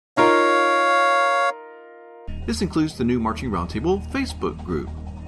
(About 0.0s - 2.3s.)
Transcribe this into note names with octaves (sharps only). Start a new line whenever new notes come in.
D#4 F4 A#4 C#5 F5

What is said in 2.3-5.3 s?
This includes the new Marching Roundtable Facebook group.